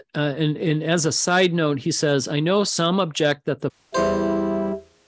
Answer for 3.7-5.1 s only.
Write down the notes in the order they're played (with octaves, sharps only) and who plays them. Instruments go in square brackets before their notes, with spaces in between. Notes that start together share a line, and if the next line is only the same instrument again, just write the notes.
[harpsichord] E2 C5 [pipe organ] G3 E4